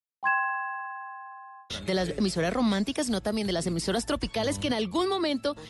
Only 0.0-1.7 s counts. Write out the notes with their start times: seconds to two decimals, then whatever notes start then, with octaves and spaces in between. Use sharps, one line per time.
0.23 G5 C6 G#6 E7